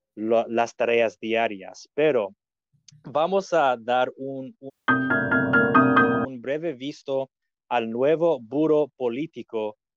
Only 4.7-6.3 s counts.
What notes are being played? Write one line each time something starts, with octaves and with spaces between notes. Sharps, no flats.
C3 D#6 G6
C3 F6 G#6
C3 F6 G#6
A#3 F6 G#6
C3 D#6 G6
A#3 D#6 G6